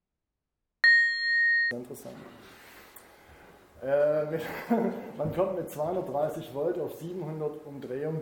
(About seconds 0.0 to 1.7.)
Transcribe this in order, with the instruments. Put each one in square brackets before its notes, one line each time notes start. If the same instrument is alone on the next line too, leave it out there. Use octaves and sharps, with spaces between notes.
[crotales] A#6